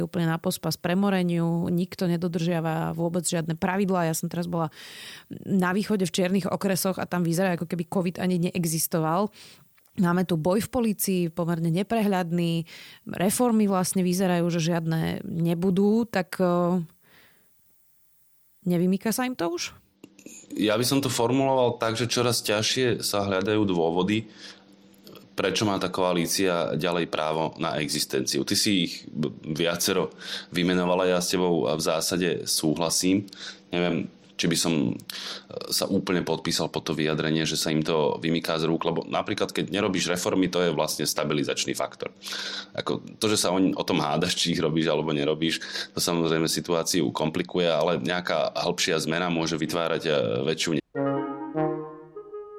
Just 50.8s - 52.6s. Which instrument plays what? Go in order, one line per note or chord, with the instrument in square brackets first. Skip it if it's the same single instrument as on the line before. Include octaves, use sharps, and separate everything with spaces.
[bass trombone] C#3 [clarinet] A#4
[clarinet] G#4
D#4
C#4
D#4
[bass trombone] D#3 [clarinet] F4
[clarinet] G#4
G#4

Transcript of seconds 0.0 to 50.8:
úplne na pospas premoreniu, nikto nedodržiava vôbec žiadne pravidlá. Ja som teraz bola na východe v čiernych okresoch a tam vyzerá, ako keby COVID ani neexistoval. Máme tu boj v policii, pomerne neprehľadný, reformy vlastne vyzerajú, že žiadne nebudú, tak nevymýka sa im to už? Ja by som to formuloval tak, že čoraz ťažšie sa hľadajú dôvody, prečo má tá koalícia ďalej právo na existenciu. Ty si ich viacero vymenovala, ja s tebou v zásade súhlasím. Neviem, či by som e, sa úplne podpísal po to vyjadrenie, že sa im to vymyká z rúk, lebo napríklad keď nerobíš reformy, to je vlastne stabilizačný faktor. Ako to, že sa o, o tom hádaš, či ich robíš alebo nerobíš, to samozrejme situáciu komplikuje, ale nejaká hĺbšia zmena môže vytvárať e, väčšiu